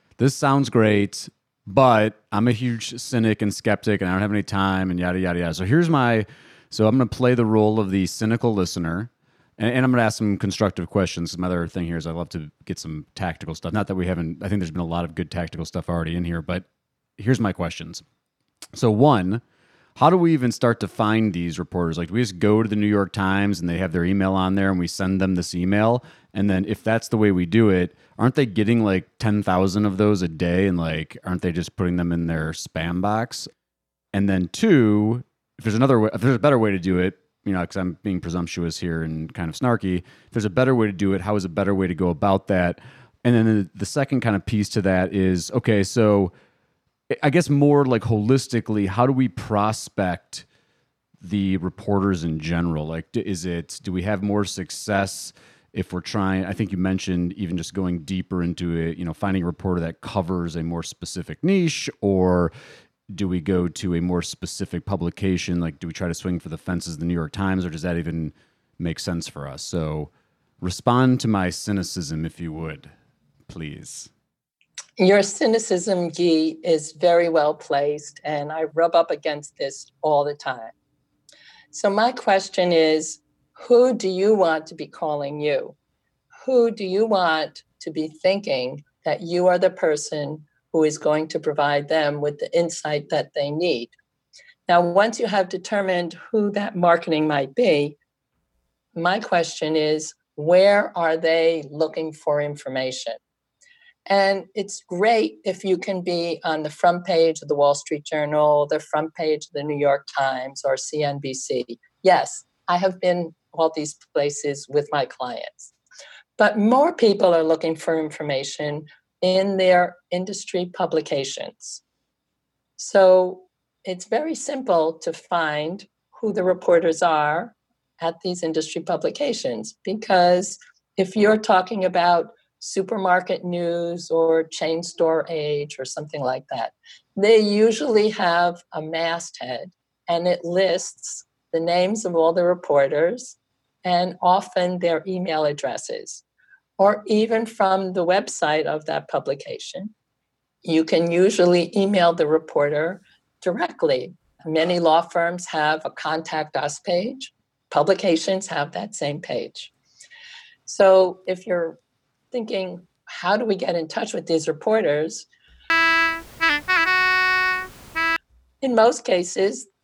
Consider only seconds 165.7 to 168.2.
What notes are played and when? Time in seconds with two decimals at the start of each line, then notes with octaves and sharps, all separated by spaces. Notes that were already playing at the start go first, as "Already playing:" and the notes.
Already playing: E4
166.41 E4
166.49 D4
166.68 F#4
166.77 E4
166.86 F#4
167.96 E4